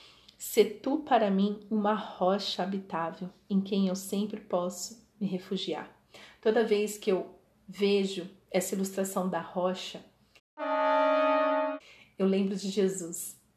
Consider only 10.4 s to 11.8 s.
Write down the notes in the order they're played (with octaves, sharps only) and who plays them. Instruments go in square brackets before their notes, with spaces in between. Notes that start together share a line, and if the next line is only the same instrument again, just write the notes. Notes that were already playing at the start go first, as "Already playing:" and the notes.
[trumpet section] C#4 D4 D#5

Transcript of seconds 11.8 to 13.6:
eu lembro de Jesus,